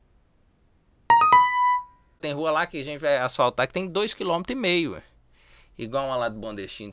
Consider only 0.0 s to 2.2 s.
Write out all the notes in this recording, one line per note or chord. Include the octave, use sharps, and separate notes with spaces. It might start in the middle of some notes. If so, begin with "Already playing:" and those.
A#5
D#6
B5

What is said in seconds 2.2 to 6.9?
Tem rua lá que a gente vai asfaltar que tem 2,5 km. Igual uma lá do Bom Destino.